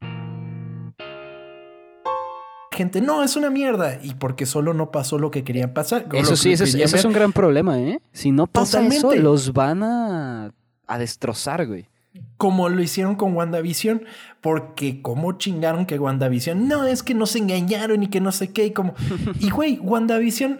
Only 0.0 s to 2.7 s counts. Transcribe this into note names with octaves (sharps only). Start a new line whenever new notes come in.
A#2 E3 A#4
F4 G#4 D#5
C5 A5 C#6